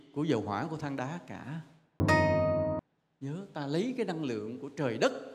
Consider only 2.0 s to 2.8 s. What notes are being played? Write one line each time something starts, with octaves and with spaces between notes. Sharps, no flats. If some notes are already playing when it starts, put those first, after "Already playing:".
Already playing: G1 F2 D#3
D#4 D#5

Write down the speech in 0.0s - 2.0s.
Của dầu hỏa, của than đá cả.